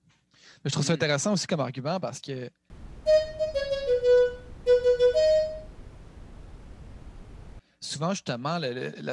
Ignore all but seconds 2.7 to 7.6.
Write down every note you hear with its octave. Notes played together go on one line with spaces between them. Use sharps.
D#5
D#5
C#5
C#5
B4
B4
B4
B4
B4
D#5